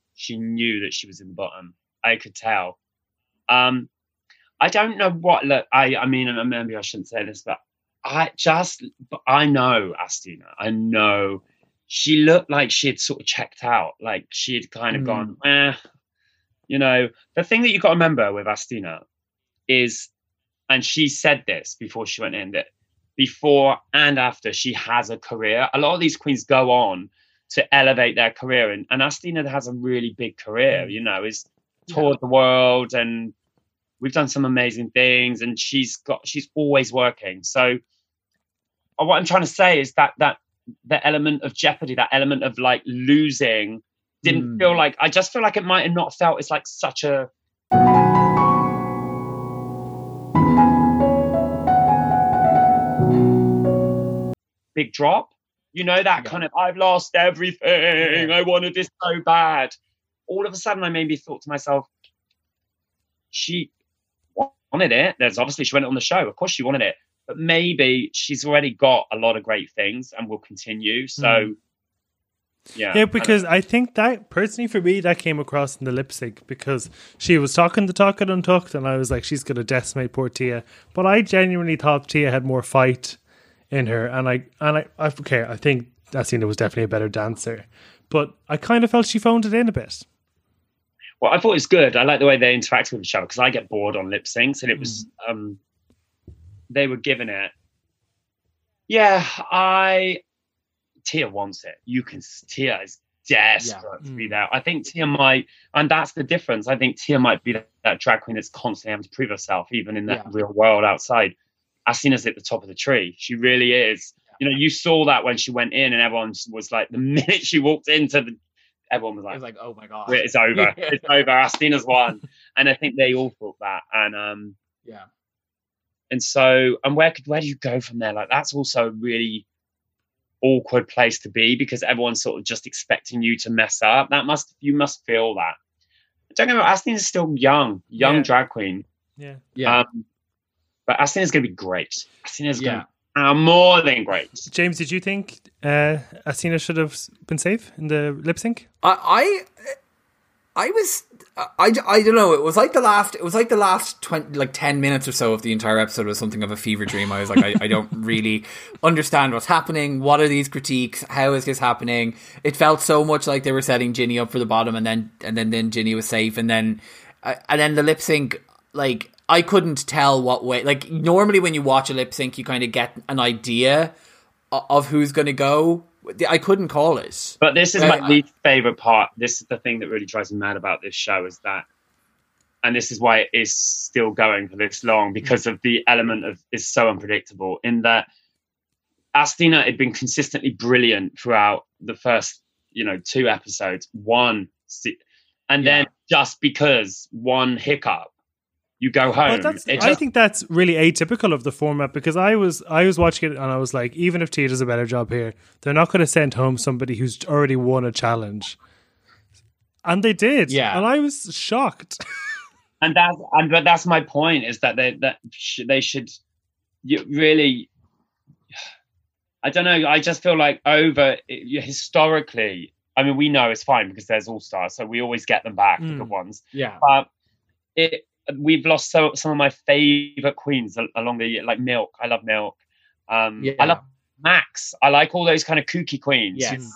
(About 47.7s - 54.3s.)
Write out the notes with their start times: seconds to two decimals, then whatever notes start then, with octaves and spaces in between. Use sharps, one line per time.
47.71 B1 B2 F#3 F#5
47.87 B5
47.94 G#5
48.15 B5
48.37 C#6
50.35 E2 C#3 E3 B5
50.57 G#5
51.00 C#5
51.33 E5
51.67 F#5
51.88 G#5
52.11 F#5
52.33 F#5
52.44 E5
52.55 F#5
52.98 B1 B2 F#3
53.65 C#5